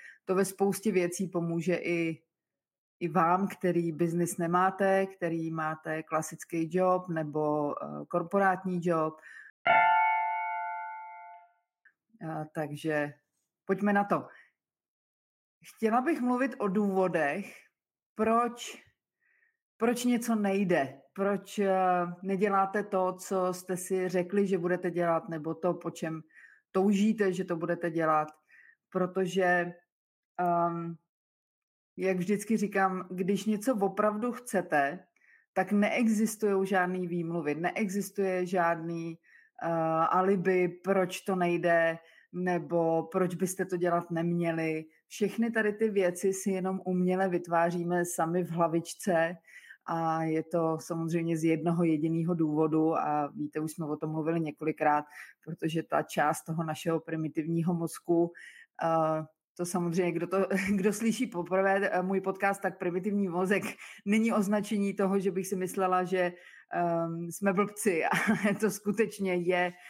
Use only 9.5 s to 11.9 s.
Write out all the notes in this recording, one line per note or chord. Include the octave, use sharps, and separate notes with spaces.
F5 F#5 A5